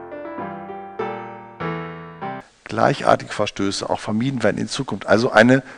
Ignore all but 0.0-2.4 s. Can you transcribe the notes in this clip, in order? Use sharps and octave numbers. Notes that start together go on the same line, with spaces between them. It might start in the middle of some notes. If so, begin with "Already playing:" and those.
Already playing: F2 C3 F3 A3
D4
E4
G2 E3 G3 F4
G4
A#2 G3 A4
E2 E3 A3
C3 G3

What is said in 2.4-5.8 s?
gleichartige Verstöße auch vermieden werden in Zukunft. Also eine